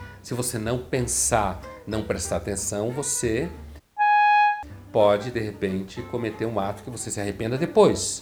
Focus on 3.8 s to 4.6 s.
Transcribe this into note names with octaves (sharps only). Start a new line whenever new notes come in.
G#5